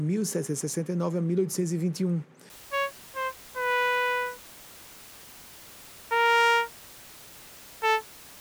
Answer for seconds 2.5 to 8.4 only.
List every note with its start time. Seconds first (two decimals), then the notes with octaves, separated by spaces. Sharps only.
2.73 C#5
3.16 C5
3.57 B4
6.13 A#4
7.83 A4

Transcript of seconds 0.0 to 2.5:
1769 a 1821.